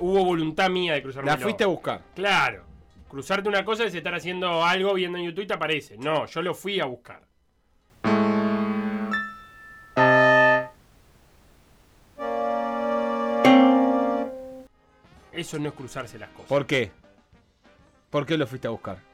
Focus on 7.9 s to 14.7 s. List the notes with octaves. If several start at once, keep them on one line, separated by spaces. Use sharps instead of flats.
A2 G#3 A3
E6 A6
C3 D#5 A5
A#3 C#4 D5
C4 C#5